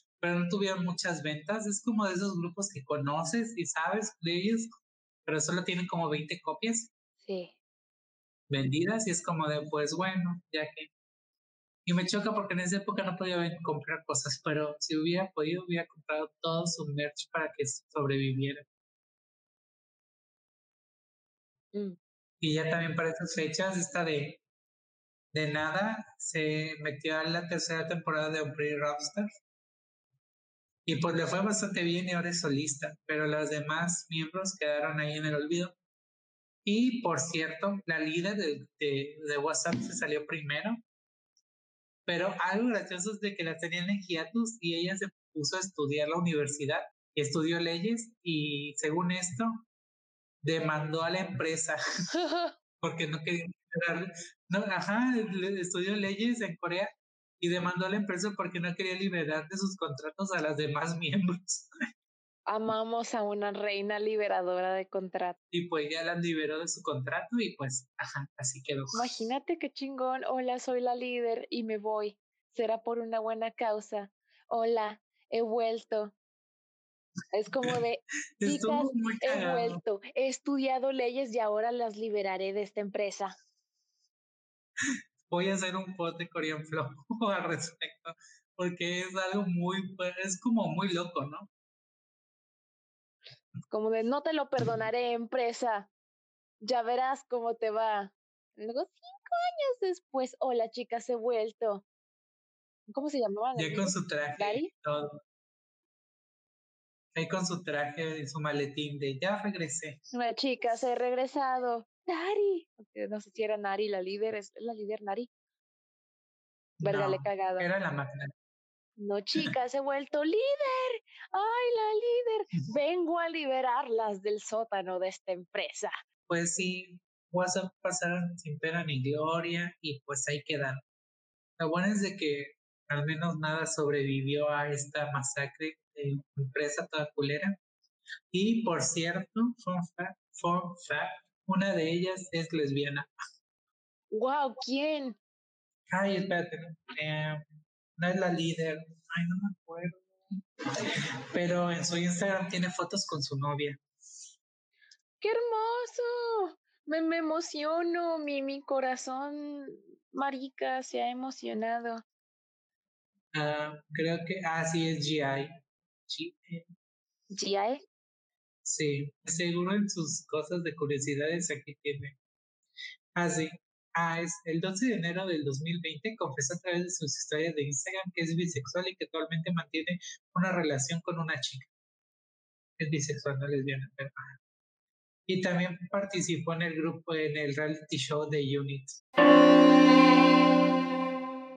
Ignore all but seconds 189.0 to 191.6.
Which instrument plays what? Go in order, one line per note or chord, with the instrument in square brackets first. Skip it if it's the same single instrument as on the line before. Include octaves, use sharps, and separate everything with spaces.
[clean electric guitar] F3 D4 C#5 [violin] C4